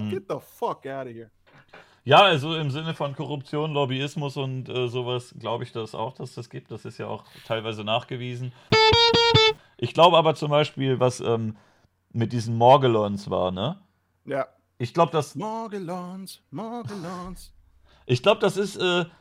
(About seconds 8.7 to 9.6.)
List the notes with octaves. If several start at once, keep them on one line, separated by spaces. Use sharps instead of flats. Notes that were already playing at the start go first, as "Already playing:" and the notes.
A4
A#4
A#4
A4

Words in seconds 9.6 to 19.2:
Ich glaube aber zum Beispiel, was ähm, mit diesen Morgellons war, ne? Ja. Ich glaube, dass. Morgellons, Morgellons. Ich glaube, das ist, äh,